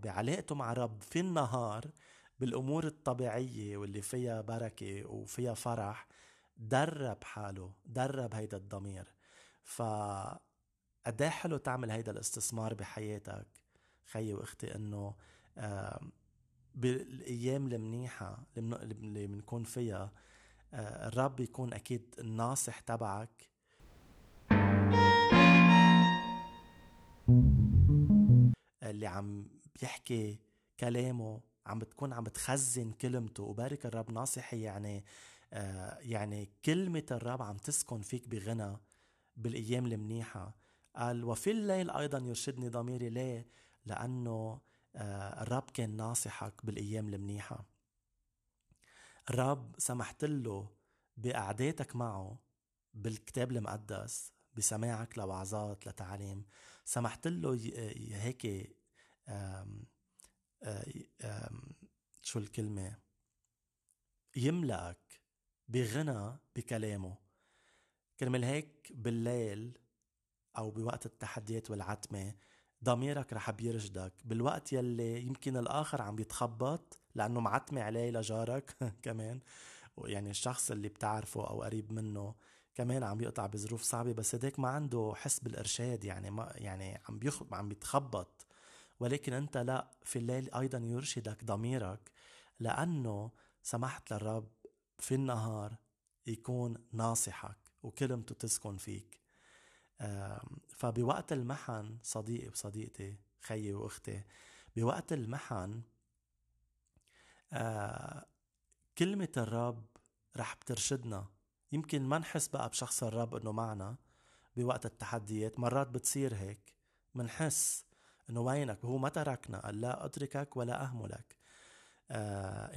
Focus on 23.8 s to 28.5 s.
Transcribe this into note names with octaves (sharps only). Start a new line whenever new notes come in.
G2 A3
A#4
F3 A#3 C#4 F4
A#5
B2
C#2
G#2
F1
D3
G#3
B2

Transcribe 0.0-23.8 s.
بعلاقته مع رب في النهار بالأمور الطبيعية واللي فيها بركة وفيها فرح درب حاله درب هيدا الضمير. ف قد حلو تعمل هيدا الاستثمار بحياتك؟ خيي وأختي إنه بالأيام المنيحة اللي بنكون فيها آه، الرب يكون أكيد الناصح تبعك